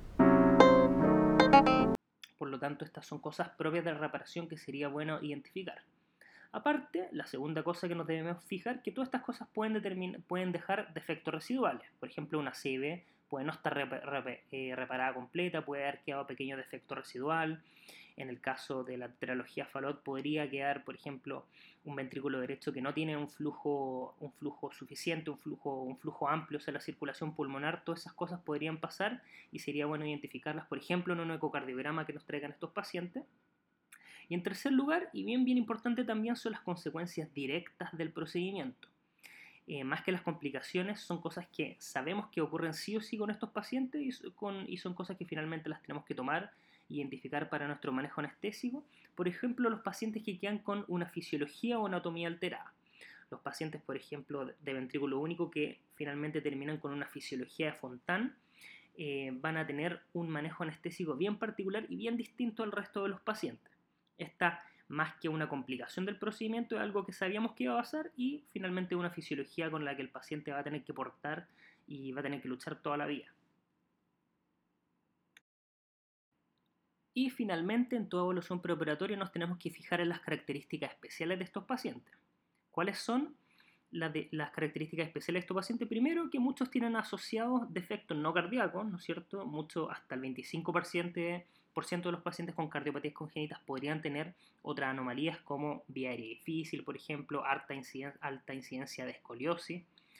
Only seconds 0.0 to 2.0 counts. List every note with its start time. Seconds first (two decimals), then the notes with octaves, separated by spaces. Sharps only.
0.19 C3 F#3 C#4 E4
0.60 C5
0.99 D#3 F#3 A3 D#4
1.40 C5
1.53 C#4
1.66 C4
1.79 C3 F#3 A3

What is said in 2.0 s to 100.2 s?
Por lo tanto, estas son cosas propias de la reparación que sería bueno identificar. Aparte, la segunda cosa que nos debemos fijar que todas estas cosas pueden, dejar defectos residuales. Por ejemplo, una CB puede no estar eh, reparada completa, puede haber quedado pequeño defecto residual. En el caso de la tetralogía Falot podría quedar, por ejemplo, un ventrículo derecho que no tiene un flujo, un flujo suficiente, un flujo, un flujo amplio, sea, la circulación pulmonar, todas esas cosas podrían pasar y sería bueno identificarlas, por ejemplo, en un ecocardiograma que nos traigan estos pacientes. Y en tercer lugar, y bien bien importante también, son las consecuencias directas del procedimiento. Eh, más que las complicaciones, son cosas que sabemos que ocurren sí o sí con estos pacientes y, son cosas que finalmente las tenemos que tomar e identificar para nuestro manejo anestésico. Por ejemplo, los pacientes que quedan con una fisiología o anatomía alterada. Los pacientes, por ejemplo, de ventrículo único que finalmente terminan con una fisiología de Fontán, eh, van a tener un manejo anestésico bien particular y bien distinto al resto de los pacientes. Esta más que una complicación del procedimiento, es algo que sabíamos que iba a pasar y finalmente una fisiología con la que el paciente va a tener que portar y va a tener que luchar toda la vida. Y finalmente, en toda evaluación preoperatoria nos tenemos que fijar en las características especiales de estos pacientes. ¿Cuáles son las, características especiales de estos pacientes? Primero, que muchos tienen asociados defectos no cardíacos, ¿no es cierto? Mucho, hasta el 25% de los pacientes con cardiopatías congénitas podrían tener otras anomalías como vía aérea difícil, por ejemplo, alta incidencia, alta incidencia de escoliosis.